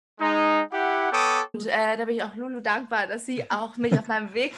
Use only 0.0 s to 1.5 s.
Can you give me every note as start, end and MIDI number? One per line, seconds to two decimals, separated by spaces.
0.20 0.61 56
0.20 0.61 63
0.72 1.11 64
0.72 1.11 67
0.72 1.11 78
1.11 1.42 59
1.11 1.42 69
1.11 1.42 73
1.11 1.42 79
1.11 1.42 86
1.11 1.42 87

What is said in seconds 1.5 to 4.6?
Und äh, da bin ich auch Lulu dankbar, dass sie auch mich auf meinem Weg